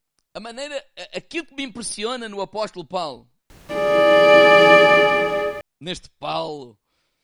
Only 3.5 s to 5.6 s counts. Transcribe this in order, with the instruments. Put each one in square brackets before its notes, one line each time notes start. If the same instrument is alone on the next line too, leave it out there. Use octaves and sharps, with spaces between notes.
[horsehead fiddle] G#4 D5